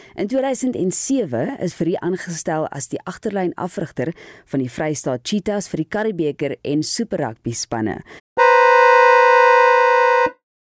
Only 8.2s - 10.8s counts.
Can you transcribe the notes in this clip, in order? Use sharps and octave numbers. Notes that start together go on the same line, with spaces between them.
B4 C5 A#5